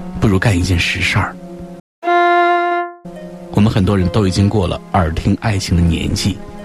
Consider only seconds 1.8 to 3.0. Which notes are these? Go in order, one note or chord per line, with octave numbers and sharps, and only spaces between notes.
F4